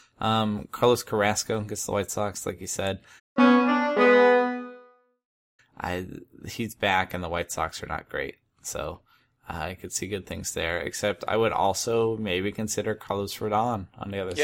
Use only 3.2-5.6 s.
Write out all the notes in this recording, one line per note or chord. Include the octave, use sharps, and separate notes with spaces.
B3 C#4
D4
G#3 B3